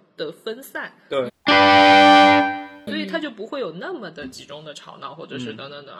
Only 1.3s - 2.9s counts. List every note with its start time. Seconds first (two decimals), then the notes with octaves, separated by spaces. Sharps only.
1.48 D4 B4 G5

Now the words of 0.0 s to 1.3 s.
的分散，对。